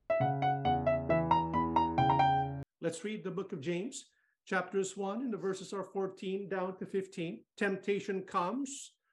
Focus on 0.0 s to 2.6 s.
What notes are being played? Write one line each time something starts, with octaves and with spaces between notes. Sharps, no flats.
E5
C#3 F#5
F#5
E2 F#5
E5
E3 E5
A#5
E2 B5
A#5
C#3 G5
A#5
G5